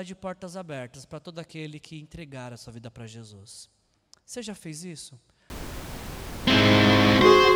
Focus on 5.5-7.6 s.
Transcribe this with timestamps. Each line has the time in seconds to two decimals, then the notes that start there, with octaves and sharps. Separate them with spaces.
6.48 G#2 C4 E4
7.22 F#4 G#4 C5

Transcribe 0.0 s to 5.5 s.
de portas abertas para todo aquele que entregar a sua vida para Jesus. Você já fez isso?